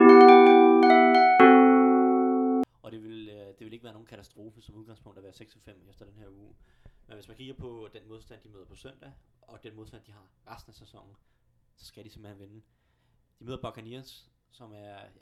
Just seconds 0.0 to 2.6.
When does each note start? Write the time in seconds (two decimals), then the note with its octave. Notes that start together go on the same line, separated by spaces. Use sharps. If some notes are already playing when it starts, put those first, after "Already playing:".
Already playing: B3 E4 G4
0.09 F#5
0.21 F#5
0.29 G5
0.47 G5
0.83 F#5
0.90 E5
1.15 F#5
1.40 C4 F#4 A4